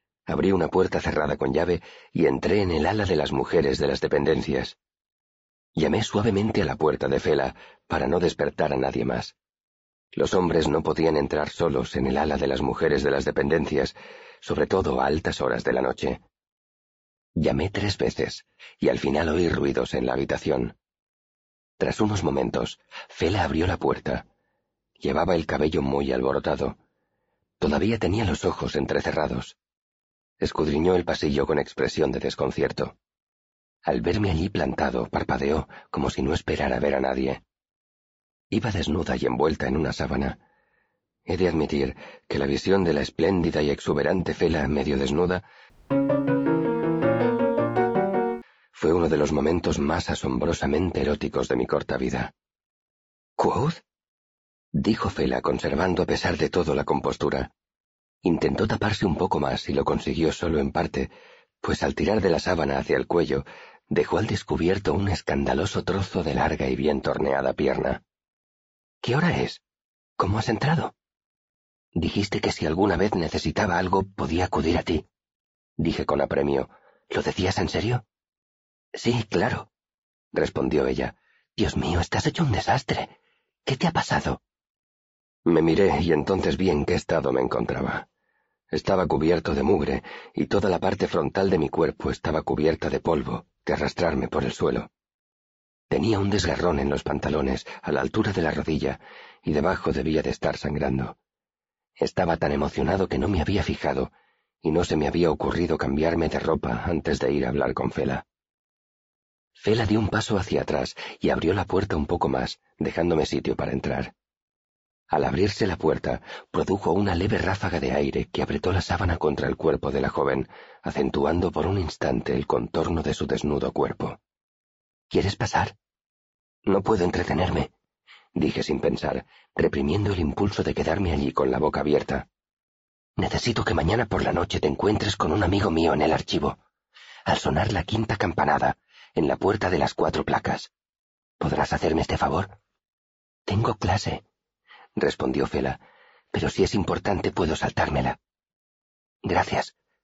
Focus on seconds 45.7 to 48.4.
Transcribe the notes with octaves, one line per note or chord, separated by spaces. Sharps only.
C#3 C#4
C#3 D4
C#3 B4
E3 A#4
A#3
E3
A#2 C#4
A#3 B3
A#3 C#4
A#2 D4
A#3 F#4
G3 F#4
A#3 F#4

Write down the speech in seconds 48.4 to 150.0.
fue uno de los momentos más asombrosamente eróticos de mi corta vida. ¿Quoth? Dijo Fela conservando a pesar de todo la compostura. Intentó taparse un poco más y lo consiguió solo en parte, pues al tirar de la sábana hacia el cuello, dejó al descubierto un escandaloso trozo de larga y bien torneada pierna. ¿Qué hora es? ¿Cómo has entrado? Dijiste que si alguna vez necesitaba algo podía acudir a ti. Dije con apremio. ¿Lo decías en serio? Sí, claro, respondió ella. Dios mío, estás hecho un desastre. ¿Qué te ha pasado? Me miré y entonces vi en qué estado me encontraba. Estaba cubierto de mugre y toda la parte frontal de mi cuerpo estaba cubierta de polvo, de arrastrarme por el suelo. Tenía un desgarrón en los pantalones, a la altura de la rodilla, y debajo debía de estar sangrando. Estaba tan emocionado que no me había fijado, y no se me había ocurrido cambiarme de ropa antes de ir a hablar con Fela. Fela dio un paso hacia atrás y abrió la puerta un poco más, dejándome sitio para entrar. Al abrirse la puerta, produjo una leve ráfaga de aire que apretó la sábana contra el cuerpo de la joven, acentuando por un instante el contorno de su desnudo cuerpo. ¿Quieres pasar? No puedo entretenerme, dije sin pensar, reprimiendo el impulso de quedarme allí con la boca abierta. Necesito que mañana por la noche te encuentres con un amigo mío en el archivo. Al sonar la quinta campanada, en la puerta de las cuatro placas. ¿Podrás hacerme este favor? Tengo clase, respondió Fela, pero si es importante puedo saltármela. Gracias,